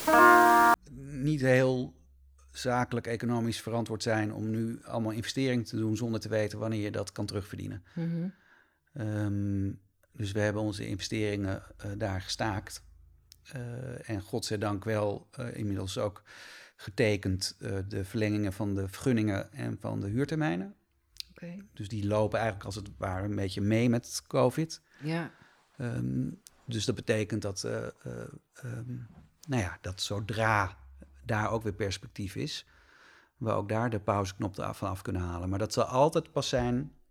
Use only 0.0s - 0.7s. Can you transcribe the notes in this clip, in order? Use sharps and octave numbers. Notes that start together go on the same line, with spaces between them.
D#4
A#3
F4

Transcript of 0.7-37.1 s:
niet heel zakelijk, economisch verantwoord zijn om nu allemaal investeringen te doen zonder te weten wanneer je dat kan terugverdienen. mhm. Ehm, dus we hebben onze investeringen eh, daar gestaakt. Eh, en godzijdank wel eh, inmiddels ook getekend de verlengingen van de vergunningen en van de huurtermijnen. Dus die lopen eigenlijk als het ware een beetje mee met COVID. Ja. Ehm, dus dat betekent dat, ehm, nou ja, dat zodra daar ook weer perspectief is, we ook daar de pauzeknop eraf van af kunnen halen. Maar dat zal altijd pas zijn